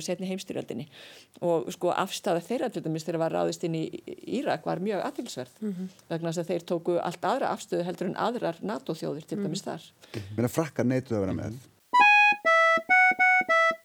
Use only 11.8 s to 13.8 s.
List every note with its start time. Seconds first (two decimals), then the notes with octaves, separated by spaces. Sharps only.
11.94 B5
12.00 G#5
12.45 E5
12.90 F#5
13.20 F#5
13.49 E5